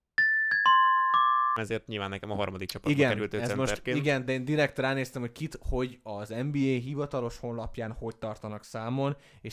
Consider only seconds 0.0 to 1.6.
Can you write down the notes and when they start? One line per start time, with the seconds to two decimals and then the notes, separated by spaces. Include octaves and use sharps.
0.18 A6
0.51 G#6
0.66 C6
1.14 D6